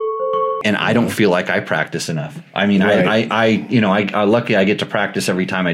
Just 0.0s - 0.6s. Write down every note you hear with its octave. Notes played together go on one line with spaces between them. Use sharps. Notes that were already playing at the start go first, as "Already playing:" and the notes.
Already playing: A4 C#6
C5
C#6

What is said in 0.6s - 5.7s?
and I don't feel like I practice enough. I mean, Right. I, I, I, you know, I, I lucky I get to practice every time I